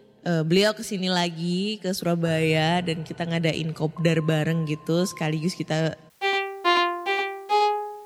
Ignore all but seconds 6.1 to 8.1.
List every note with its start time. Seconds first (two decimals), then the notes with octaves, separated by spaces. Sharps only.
6.22 G4
6.65 F4
7.07 G4
7.50 G#4